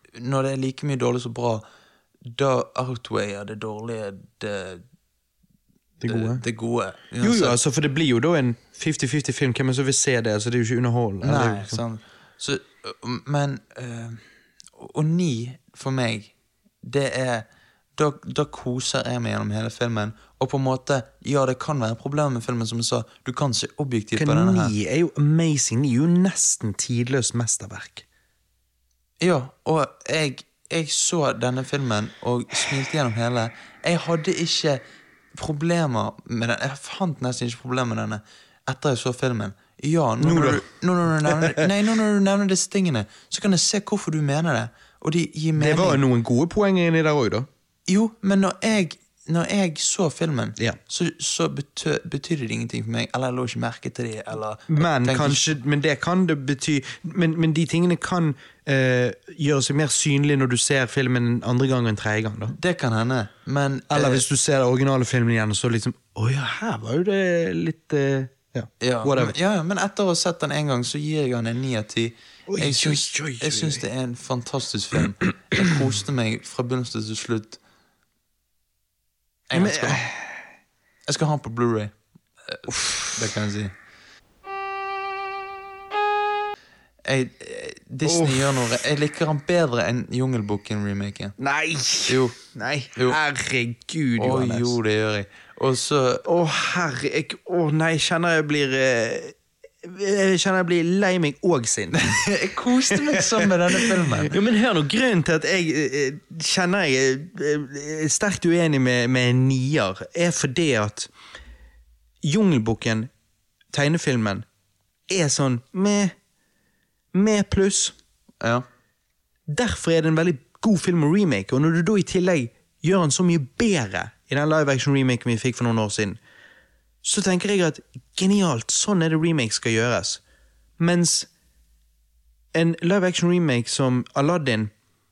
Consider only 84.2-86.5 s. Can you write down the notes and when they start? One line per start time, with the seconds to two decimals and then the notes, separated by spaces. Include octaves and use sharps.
84.46 G4
85.91 G#4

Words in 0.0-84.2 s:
når det er like mye dårlig som bra, da outweier det dårlige det, Det gode. det gode. Jo, jo, altså, for det blir jo da en 50-50-film. Hvem er det som vil se det? Altså, det er jo ikke underholdende. Det er Nei, liksom- Så, men øh, Og ni, for meg, det er da, da koser jeg meg gjennom hele filmen. Og på en måte, ja, det kan være problemer med filmen, som jeg sa. Du kan se objektivt på denne her. Ni er jo amazing. Ni er jo nesten tidløst mesterverk. Ja, og jeg, jeg så denne filmen og smilte gjennom hele. Jeg hadde ikke problemer med den. Jeg fant nesten ikke problemer med denne etter jeg så filmen. Ja, nå Nå når, du, nevner, disse tingene, så kan jeg se hvorfor du mener det. Og de gir mening. Det var jo noen gode poenger inni der òg, da. Jo, men når jeg, når jeg så filmen, Ja. så, så betø, betydde det ingenting for meg. Eller jeg lå ikke merke til det, eller Men, kanskje, ikke... men det kan det bety Men, men de tingene kan eh, gjøre seg mer synlige når du ser filmen en andre gang enn tredje gang. da Det kan hende, men Eller eh, hvis du ser den originale filmen igjen, og så liksom Å ja, her var jo det litt eh, Ja, Ja, whatever. men, ja, men etter å ha sett den en gang, så gir jeg den en ni av ti. Jeg syns det er en fantastisk film. Jeg koste meg fra begynnelse til slutt. Jeg, Men- skal, jeg skal ha den på Blu-ray Det kan jeg si.